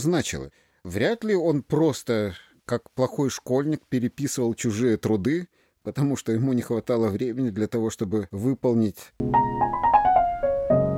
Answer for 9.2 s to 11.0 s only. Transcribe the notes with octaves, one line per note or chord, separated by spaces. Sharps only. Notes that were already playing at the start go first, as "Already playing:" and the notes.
Already playing: C#2 B2 G#3
A#5
G#5
B5
A#5
G#5
F#5
F5
C#5
F#1 F#2 C#3 G#3 D#5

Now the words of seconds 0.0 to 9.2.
значило. Вряд ли он просто, как плохой школьник, переписывал чужие труды, потому что ему не хватало времени для того, чтобы выполнить